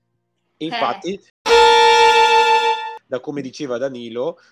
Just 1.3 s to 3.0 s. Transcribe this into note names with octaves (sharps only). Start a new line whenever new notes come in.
A#4 A5